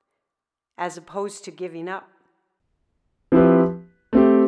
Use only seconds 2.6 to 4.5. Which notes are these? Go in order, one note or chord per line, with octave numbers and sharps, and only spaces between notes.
F3 C4 E4 G4 B4
A3 C4 G4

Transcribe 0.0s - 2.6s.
as opposed to giving up.